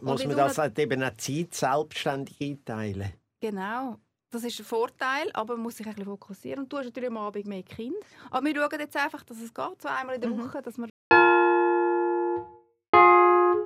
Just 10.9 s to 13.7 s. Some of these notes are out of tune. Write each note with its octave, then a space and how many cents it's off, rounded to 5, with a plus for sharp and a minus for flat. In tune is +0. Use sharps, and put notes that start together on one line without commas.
F4 +0 A#4 +0 A5 -45
F4 +25 G#4 +5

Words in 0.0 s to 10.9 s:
Muss man das halt eben auch Zeit selbstständig einteilen? Genau. Das ist ein Vorteil, aber man muss sich ein bisschen fokussieren. Und du hast natürlich am Abend mehr Kind. Aber wir schauen jetzt einfach, dass es geht, so einmal in der Woche, dass wir